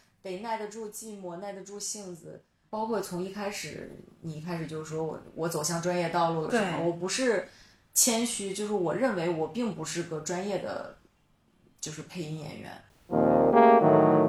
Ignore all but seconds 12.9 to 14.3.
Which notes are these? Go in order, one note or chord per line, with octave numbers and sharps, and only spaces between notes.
D#2 A#2 F3 A#3 C4
A3 A#3 C#4 G4 G#4
A2 D#3 E3 F#3 A3